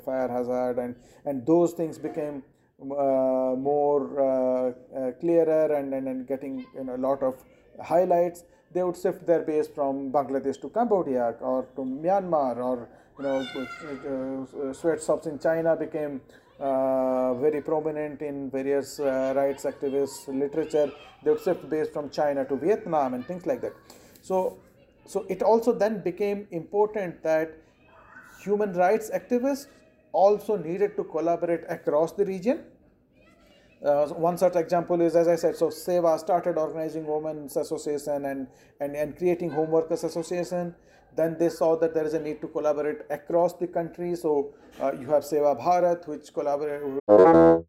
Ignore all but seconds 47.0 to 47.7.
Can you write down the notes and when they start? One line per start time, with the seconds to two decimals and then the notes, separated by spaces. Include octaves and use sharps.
47.09 G#2
47.17 F#2
47.24 E3
47.32 E2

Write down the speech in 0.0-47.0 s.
fire hazard, and and those things became more uh, uh, clearer and, and, and getting you know, a lot of highlights, they would shift their base from Bangladesh to Cambodia or to Myanmar or you know sweatshops in China became uh, very prominent in various uh, rights activists literature. They would shift base from China to Vietnam and things like that. So, so it also then became important that human rights activists also needed to collaborate across the region. Uh, one such example is, as I said, so SEWA started organizing women's association and, and, and creating home workers association. Then they saw that there is a need to collaborate across the country. So uh, you have SEWA Bharat, which collaborate,